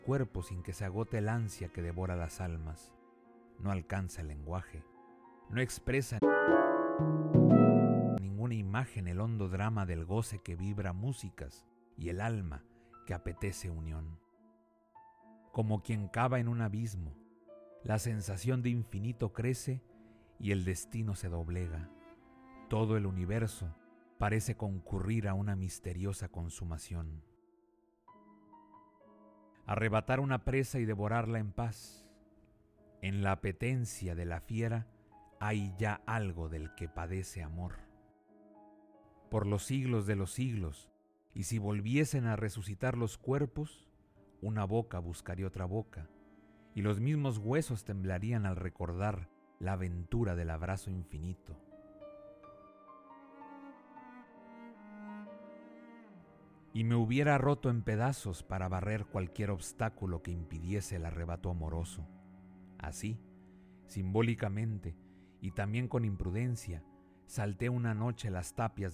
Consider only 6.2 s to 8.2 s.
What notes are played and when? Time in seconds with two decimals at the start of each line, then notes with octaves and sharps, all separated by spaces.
6.22 D4 G#4 B4 D5
6.48 E4 F4 C#5
6.99 D#3
7.34 A#2 D#3 F#3 B3
7.49 F#3 G#3 A#3 B3 E5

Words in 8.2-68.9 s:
ninguna imagen el hondo drama del goce que vibra músicas y el alma que apetece unión. Como quien cava en un abismo, la sensación de infinito crece y el destino se doblega. Todo el universo parece concurrir a una misteriosa consumación. Arrebatar una presa y devorarla en paz. En la apetencia de la fiera hay ya algo del que padece amor. Por los siglos de los siglos, y si volviesen a resucitar los cuerpos, una boca buscaría otra boca, y los mismos huesos temblarían al recordar la aventura del abrazo infinito. Y me hubiera roto en pedazos para barrer cualquier obstáculo que impidiese el arrebato amoroso. Así, simbólicamente y también con imprudencia, salté una noche las tapias